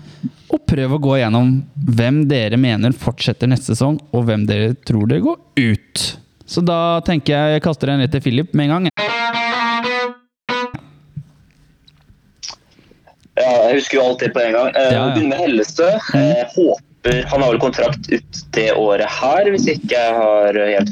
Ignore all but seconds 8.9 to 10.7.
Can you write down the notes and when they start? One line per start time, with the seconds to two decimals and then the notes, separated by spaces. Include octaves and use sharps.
8.99 G#3
9.09 A#3
9.34 A#3
9.52 B3
9.59 A#3
9.84 B3
10.50 B3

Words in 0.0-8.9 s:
Og prøv å gå gjennom hvem dere mener fortsetter neste sesong, og hvem dere tror det går ut. Så da tenker jeg jeg kaster en rett til Philip med en gang.